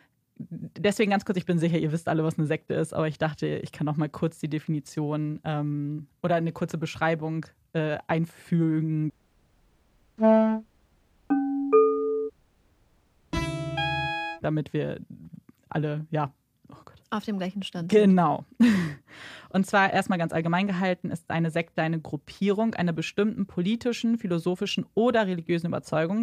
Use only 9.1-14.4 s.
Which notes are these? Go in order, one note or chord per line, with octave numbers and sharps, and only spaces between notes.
A3
C#4
A4
D#2 C#3 E4
G#5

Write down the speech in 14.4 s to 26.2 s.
damit wir alle, ja, oh auf dem gleichen Stand. Genau. Und zwar erstmal ganz allgemein gehalten ist eine Sekte eine Gruppierung einer bestimmten politischen, philosophischen oder religiösen Überzeugung.